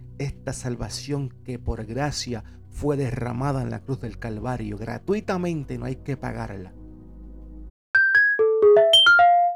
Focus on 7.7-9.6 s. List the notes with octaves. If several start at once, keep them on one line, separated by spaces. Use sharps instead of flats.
G6
G#6
A4
G#4
E5
G7
F6
F5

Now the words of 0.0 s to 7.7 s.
esta salvación que por gracia fue derramada en la cruz del Calvario. Gratuitamente no hay que pagarla.